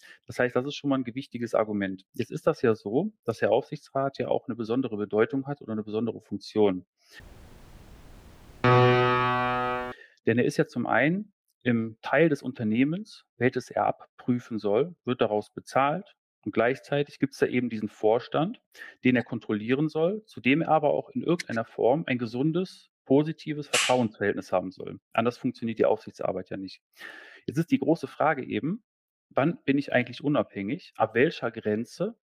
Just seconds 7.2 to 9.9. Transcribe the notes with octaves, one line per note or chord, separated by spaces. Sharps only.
B2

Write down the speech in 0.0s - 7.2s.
Das heißt, das ist schon mal ein gewichtiges Argument. Jetzt ist das ja so, dass der Aufsichtsrat ja auch eine besondere Bedeutung hat oder eine besondere Funktion.